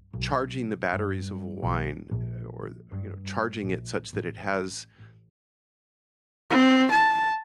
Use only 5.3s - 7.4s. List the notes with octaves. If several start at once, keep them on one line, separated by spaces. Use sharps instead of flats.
C4
A5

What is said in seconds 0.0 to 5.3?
charging the batteries of a wine uh, or you know charging it such that it has